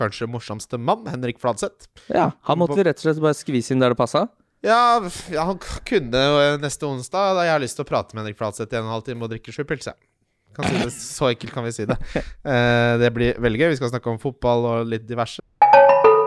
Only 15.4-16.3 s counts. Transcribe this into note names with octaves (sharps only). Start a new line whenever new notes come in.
G#5
C#5 A5
B5
A4 B5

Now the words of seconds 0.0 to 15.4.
kanskje morsomste mann, Henrik Fladseth. Ja, Han måtte vi rett og slett bare skvise inn der det passa. Ja, ja, han kunne eh, neste onsdag, da jeg har lyst til å prate med Henrik Fladseth i en og en halv time og drikke sju pils, Kan si det, så enkelt kan vi si det. Uh, det blir veldig gøy. Vi skal snakke om fotball og litt diverse.